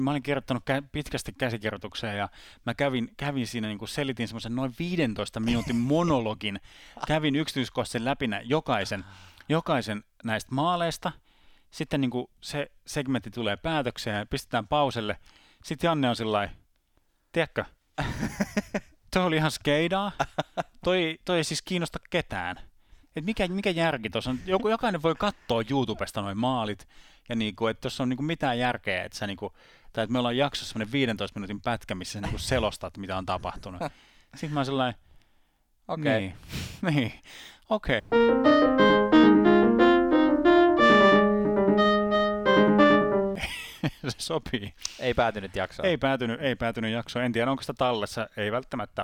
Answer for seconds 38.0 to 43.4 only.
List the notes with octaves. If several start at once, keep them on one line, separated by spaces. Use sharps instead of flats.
A#3 A#4
C4
D4 D#5
C4
G#3 C5
G#3
A#3 D#4
G#3
G#3
G#3 F4
A#3
C4 F4
C4 D#4
D4
D#4 F4
F4
D#4
A#3 D5
G#3
G3
G#3
G#3
G3
G#3
D#5
D#5
G3 C5
G#3
G#3
D4 D5
G#3
G#3
G3